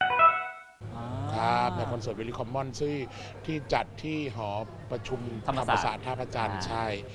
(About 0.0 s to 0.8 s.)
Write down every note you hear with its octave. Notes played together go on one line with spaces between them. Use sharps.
F#5
B4
E5
F#5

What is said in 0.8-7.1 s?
อ่า ครับในคอนเสิร์ต Very Common ที่ ที่จัดที่หอประชุมธรรมศาสตร์ท่าพระจันทร์อ่า ใช่